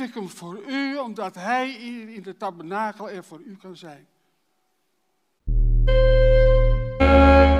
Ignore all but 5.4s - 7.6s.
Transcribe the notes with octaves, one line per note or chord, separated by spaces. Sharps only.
D#1
C5
D2 C#4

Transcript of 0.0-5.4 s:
ik hem voor u, omdat hij hier in de tabernakel er voor u kan zijn.